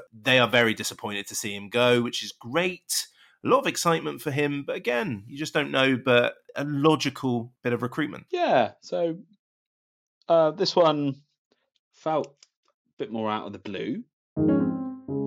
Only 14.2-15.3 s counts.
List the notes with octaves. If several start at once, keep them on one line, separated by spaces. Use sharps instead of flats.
G#2 D#3 F3 G#3 D#4
C#4
C4
C#3 G#3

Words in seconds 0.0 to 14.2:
They are very disappointed to see him go, which is great. A lot of excitement for him, but again, you just don't know. But a logical bit of recruitment. Yeah. So uh, this one felt a bit more out of the blue.